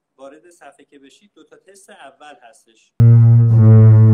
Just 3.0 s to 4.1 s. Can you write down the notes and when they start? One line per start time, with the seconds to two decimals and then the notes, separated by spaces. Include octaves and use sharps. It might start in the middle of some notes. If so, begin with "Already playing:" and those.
Already playing: A#2
3.51 A2